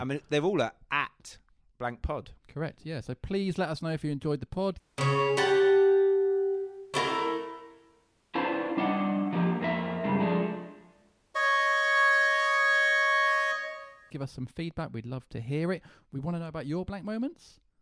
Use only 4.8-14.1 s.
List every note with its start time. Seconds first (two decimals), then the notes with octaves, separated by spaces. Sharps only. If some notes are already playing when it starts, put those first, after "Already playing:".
4.98 C#3 C#4
5.37 G4 F#5 A5
6.94 A3 E4 F4 A#4
8.35 C#4 D4 E4 F4 B4 C5
8.77 G3 D4 D#5 F5 F#5
9.33 F3 A#3 G4
9.61 F2 A#3 E5
10.04 G2 C#3 G3 G#3
10.19 F3 G#3 A3 D4
11.35 C#5 D#5 C#6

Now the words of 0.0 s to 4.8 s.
I mean, they're all at, at blank pod. Correct. Yeah. So please let us know if you enjoyed the pod.